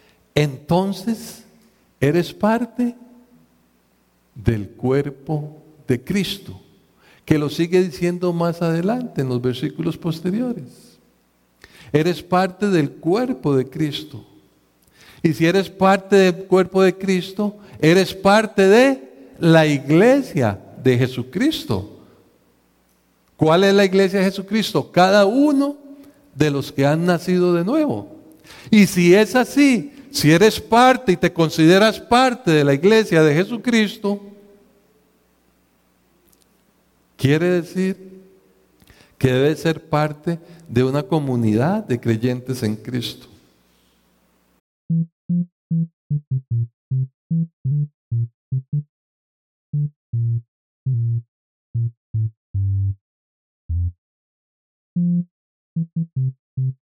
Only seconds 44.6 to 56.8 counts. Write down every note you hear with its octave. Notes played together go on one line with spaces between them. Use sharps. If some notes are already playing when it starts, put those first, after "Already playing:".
E3
F3
E3
D3
C3
A#2
C3
E3
C3
D3
A#2
C3
D3
D3
A#2
C3
A#2
A#2
A2
G2
E2
F2
F3
E3
E3
C3
C3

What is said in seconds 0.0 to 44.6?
entonces eres parte del cuerpo de Cristo, que lo sigue diciendo más adelante en los versículos posteriores. Eres parte del cuerpo de Cristo. Y si eres parte del cuerpo de Cristo, eres parte de la iglesia de Jesucristo. ¿Cuál es la iglesia de Jesucristo? Cada uno de los que han nacido de nuevo. Y si es así, si eres parte y te consideras parte de la iglesia de Jesucristo, quiere decir que debes ser parte de una comunidad de creyentes en Cristo.